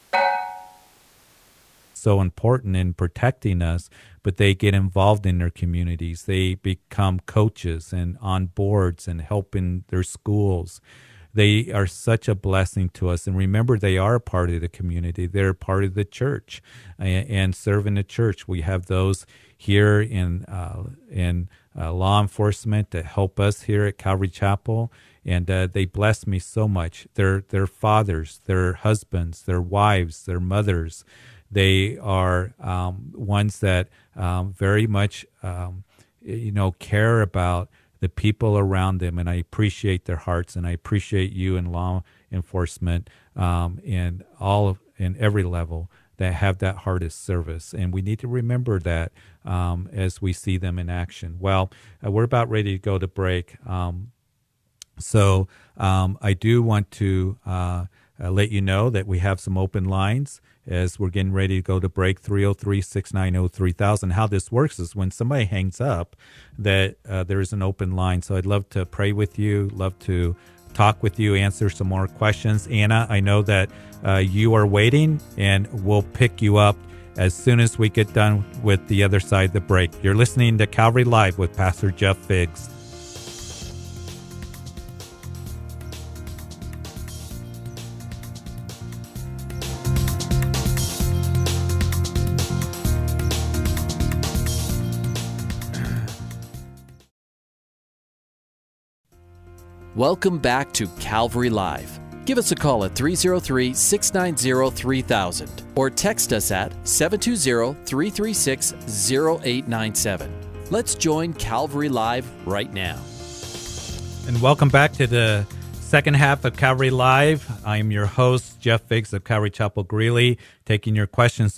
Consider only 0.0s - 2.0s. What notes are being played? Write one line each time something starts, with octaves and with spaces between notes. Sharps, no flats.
C#5 F#5 G#5 A#5 F#6